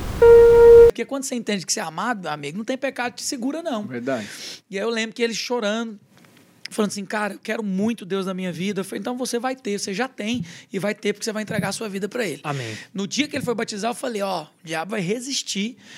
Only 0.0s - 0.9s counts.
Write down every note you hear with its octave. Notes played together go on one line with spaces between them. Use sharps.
A#4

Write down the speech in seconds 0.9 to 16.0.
Porque quando você entende que você é amado, amigo, não tem pecado que te segura, não. Verdade. E aí eu lembro que ele chorando, falando assim, cara, eu quero muito Deus na minha vida. Eu falei, então você vai ter, você já tem e vai ter porque você vai entregar a sua vida para ele. Amém. No dia que ele foi batizar, eu falei, ó, o diabo vai resistir,